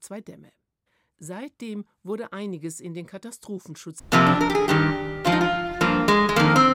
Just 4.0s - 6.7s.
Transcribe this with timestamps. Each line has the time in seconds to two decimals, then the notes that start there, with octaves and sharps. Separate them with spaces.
4.12 F2 C3 F3 A#3
4.26 D4
4.41 A#4
4.50 G4
4.55 G#4
4.68 G2 D#3 G4
5.25 G#2 F3 F4
5.32 D#4
5.41 F4
5.81 G2 F3 A#3
6.08 G#3
6.29 G#3
6.36 F2 D#3 A#3
6.56 C4